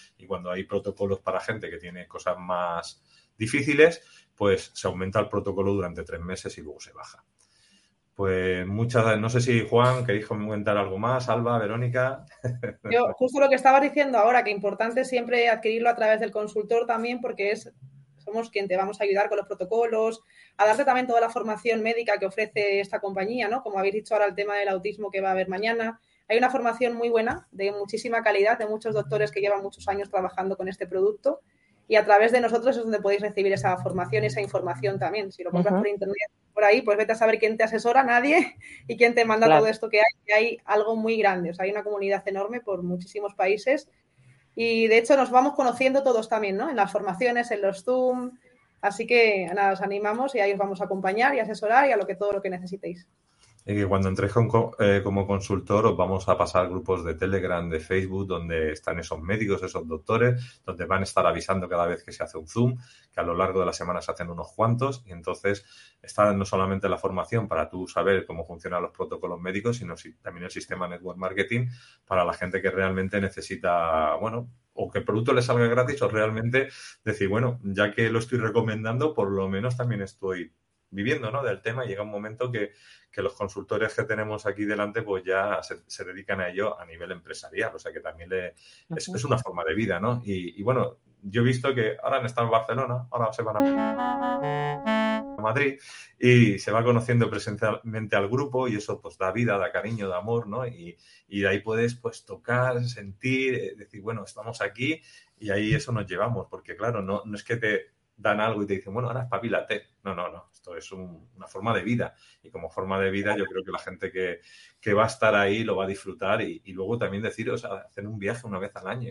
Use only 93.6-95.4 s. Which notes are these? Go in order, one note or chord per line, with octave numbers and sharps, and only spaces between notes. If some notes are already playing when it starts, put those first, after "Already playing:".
Already playing: C#4
A3
B3
B3
D3
A3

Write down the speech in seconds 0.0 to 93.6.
y cuando hay protocolos para gente que tiene cosas más difíciles, pues se aumenta el protocolo durante tres meses y luego se baja. Pues muchas, no sé si Juan, queréis comentar algo más, Alba, Verónica. Yo, justo lo que estaba diciendo ahora, que importante siempre adquirirlo a través del consultor también, porque es somos quien te vamos a ayudar con los protocolos, a darte también toda la formación médica que ofrece esta compañía, ¿no? Como habéis dicho ahora, el tema del autismo que va a haber mañana. Hay una formación muy buena, de muchísima calidad, de muchos doctores que llevan muchos años trabajando con este producto y a través de nosotros es donde podéis recibir esa formación y esa información también. Si lo compras por internet, por ahí, pues vete a saber quién te asesora, nadie, y quién te manda todo esto que hay. Y hay algo muy grande, o sea, hay una comunidad enorme por muchísimos países y de hecho nos vamos conociendo todos también, ¿no? En las formaciones, en los Zoom. Así que nada, os animamos y ahí os vamos a acompañar y asesorar y a lo que todo lo que necesitéis. Y que cuando entréis eh, como consultor os vamos a pasar grupos de Telegram, de Facebook, donde están esos médicos, esos doctores, donde van a estar avisando cada vez que se hace un Zoom, que a lo largo de la semana se hacen unos cuantos, y entonces está no solamente la formación para tú saber cómo funcionan los protocolos médicos, sino también el sistema Network Marketing para la gente que realmente necesita, bueno, o que el producto le salga gratis o realmente decir, bueno, ya que lo estoy recomendando, por lo menos también estoy viviendo ¿no? del tema y llega un momento que, los consultores que tenemos aquí delante pues ya se, dedican a ello a nivel empresarial, o sea que también le, es, una forma de vida, ¿no? Y, bueno, yo he visto que ahora han estado en Barcelona, ahora se van a